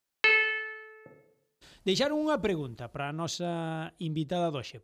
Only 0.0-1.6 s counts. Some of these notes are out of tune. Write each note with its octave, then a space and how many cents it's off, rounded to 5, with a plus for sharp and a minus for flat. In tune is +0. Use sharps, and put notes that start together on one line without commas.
A4 -20